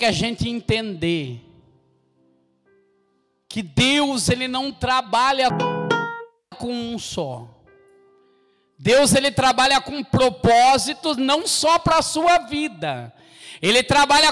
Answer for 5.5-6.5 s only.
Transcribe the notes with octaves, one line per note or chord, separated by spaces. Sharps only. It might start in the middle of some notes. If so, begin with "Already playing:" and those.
Already playing: C#2 C3 E3
B4
A#4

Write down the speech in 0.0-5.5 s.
que a gente entender que Deus ele não trabalha